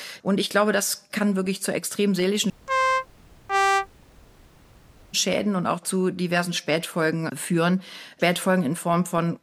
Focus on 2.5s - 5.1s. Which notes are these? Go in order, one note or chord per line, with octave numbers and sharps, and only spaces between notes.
C5
G4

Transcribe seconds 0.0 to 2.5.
Und ich glaube, das kann wirklich zu extrem seelischen